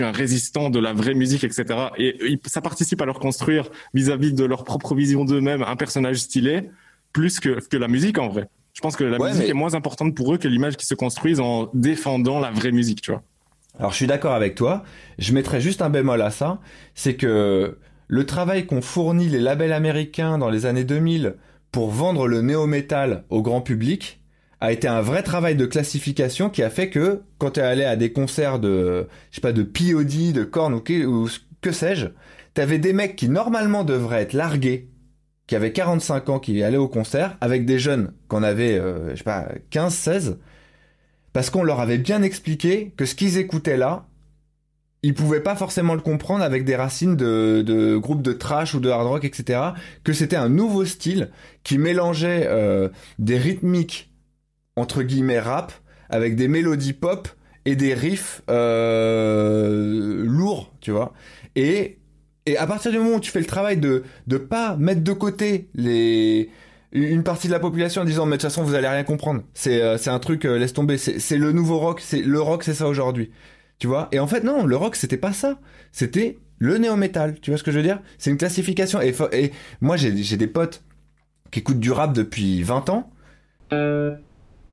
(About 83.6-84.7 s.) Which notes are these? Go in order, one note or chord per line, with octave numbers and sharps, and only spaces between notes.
D3